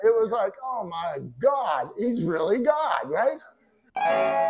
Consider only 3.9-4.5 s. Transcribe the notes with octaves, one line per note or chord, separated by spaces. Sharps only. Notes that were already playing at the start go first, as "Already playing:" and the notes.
C#5 E5 G5 G#5